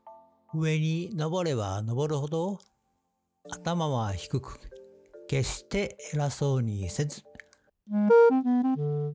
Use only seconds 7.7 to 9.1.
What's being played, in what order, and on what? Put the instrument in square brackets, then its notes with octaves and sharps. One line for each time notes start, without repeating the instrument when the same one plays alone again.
[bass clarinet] G#3
A#4
C4
B3
C4
D3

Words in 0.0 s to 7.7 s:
上に登れば登るほど頭は低く、決して偉そうにせず、